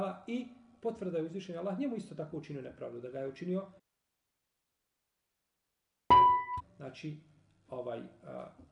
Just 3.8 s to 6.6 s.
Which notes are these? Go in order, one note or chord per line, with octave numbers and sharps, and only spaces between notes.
B5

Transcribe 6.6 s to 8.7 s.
znači, ovaj, a,